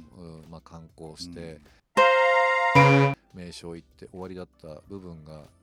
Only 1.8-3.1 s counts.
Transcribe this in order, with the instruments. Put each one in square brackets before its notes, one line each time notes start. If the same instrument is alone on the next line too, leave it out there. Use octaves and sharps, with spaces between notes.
[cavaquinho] C5 [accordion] F5 A#5
[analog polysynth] C#3 [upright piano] B4 D7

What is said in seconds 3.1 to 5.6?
名所行って終わりだった部分が